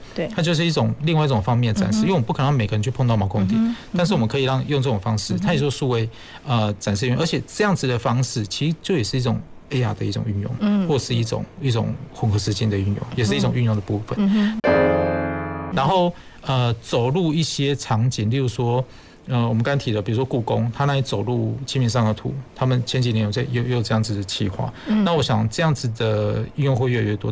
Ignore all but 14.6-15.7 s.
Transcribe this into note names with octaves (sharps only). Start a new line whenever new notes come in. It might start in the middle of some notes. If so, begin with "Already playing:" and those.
G#1 F2 G#4 C5 D5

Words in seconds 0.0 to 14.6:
对，它就是一种另外一种方面的展示，因为我们不可能让每个人去碰到毛公鼎，但是我们可以让用这种方式，它也是数位呃展示，而且这样子的方式其实就也是一种 AR 的一种运用，或是一种一种混合实境的运用，也是一种运用的部分。